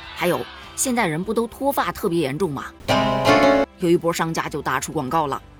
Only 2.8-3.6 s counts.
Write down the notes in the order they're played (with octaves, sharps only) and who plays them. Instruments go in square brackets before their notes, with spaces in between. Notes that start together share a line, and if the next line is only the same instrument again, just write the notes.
[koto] C3 G3 G#3 C4
A3 C#4 D4 F4 F#4 A4
C#4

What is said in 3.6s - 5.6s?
有一波商家就打出广告了，